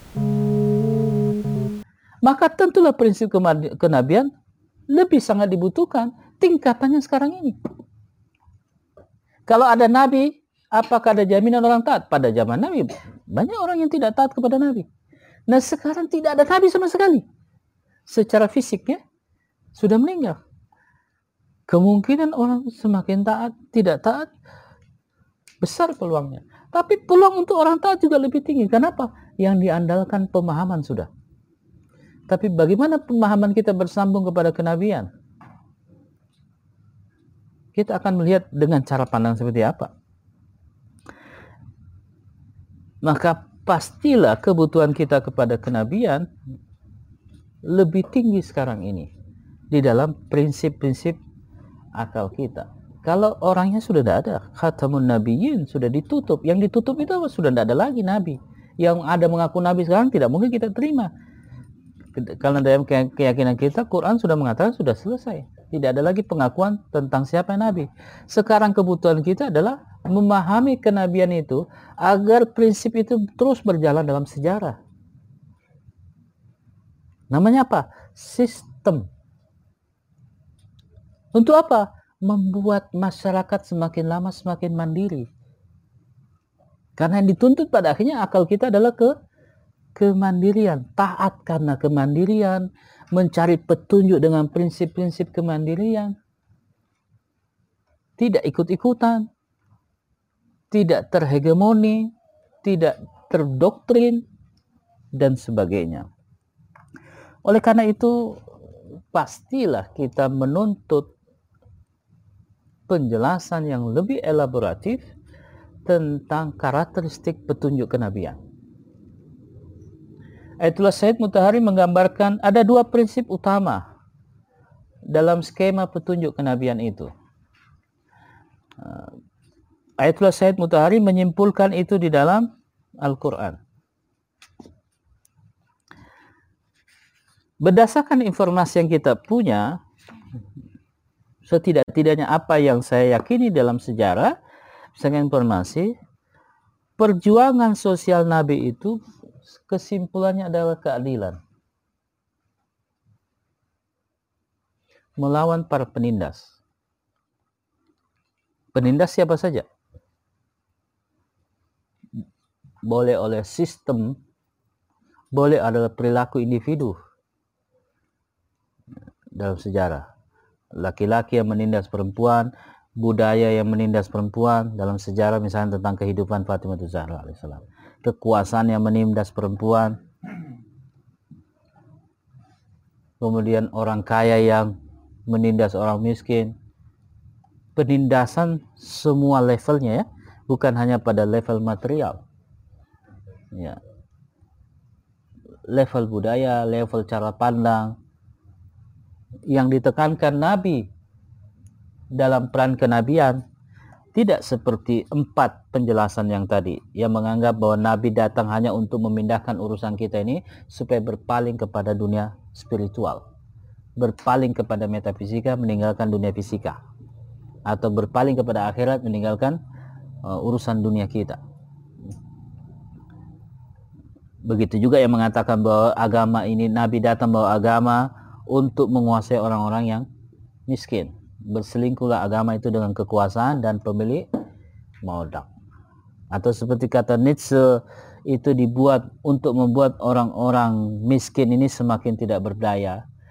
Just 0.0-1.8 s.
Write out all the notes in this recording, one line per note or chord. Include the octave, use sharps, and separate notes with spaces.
C#3 G#3
A3
G#3
C#3 G#3
C3